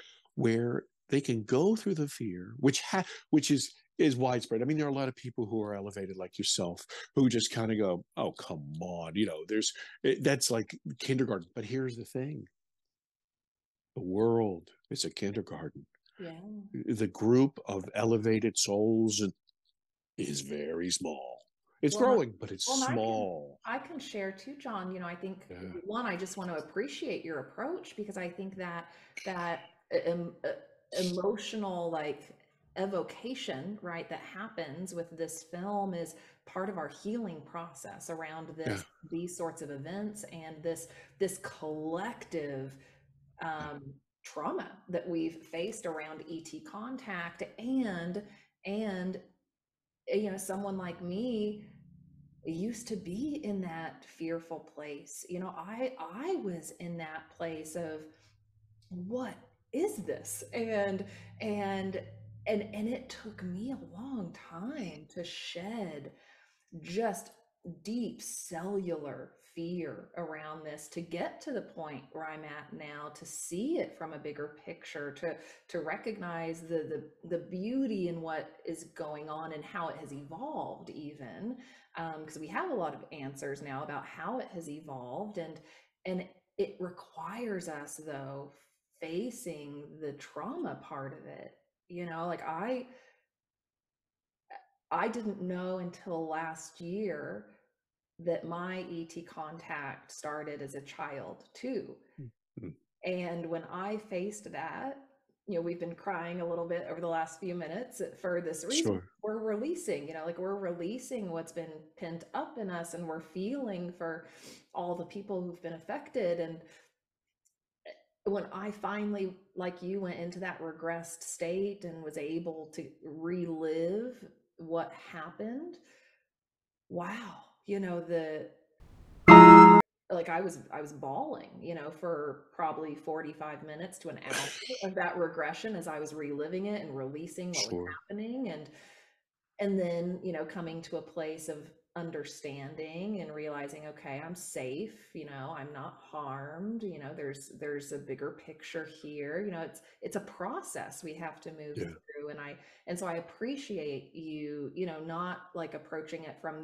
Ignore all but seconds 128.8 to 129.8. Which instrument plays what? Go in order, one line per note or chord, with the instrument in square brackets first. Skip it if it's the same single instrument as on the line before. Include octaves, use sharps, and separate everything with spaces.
[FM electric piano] F3 E4 F4 [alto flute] G#3 [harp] A#5 D#6 C7 [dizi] E6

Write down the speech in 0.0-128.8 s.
where they can go through the fear, which ha- which is is widespread. I mean, there are a lot of people who are elevated like yourself who just kind of go, "Oh, come on," you know. There's that's like kindergarten. But here's the thing: the world is a kindergarten. Yeah. The group of elevated souls is very small. It's Well, growing, but it's well, I can- small. I can share too, John. You know, I think Yeah. one, I just want to appreciate your approach because I think that that um, uh, emotional like evocation, right, that happens with this film is part of our healing process around this these sorts of events and this this collective um, trauma that we've faced around ET contact and and you know someone like me used to be in that fearful place. You know i i was in that place of what is this? And and and and it took me a long time to shed just deep cellular fear around this to get to the point where I'm at now to see it from a bigger picture to to recognize the the, the beauty in what is going on and how it has evolved even um, because we have a lot of answers now about how it has evolved and and it requires us though facing the trauma part of it you know like i i didn't know until last year that my et contact started as a child too Mhm. and when i faced that you know we've been crying a little bit over the last few minutes for this reason Sure. we're releasing you know like we're releasing what's been pent up in us and we're feeling for all the people who've been affected and when I finally, like you, went into that regressed state and was able to relive what happened, wow, you know, the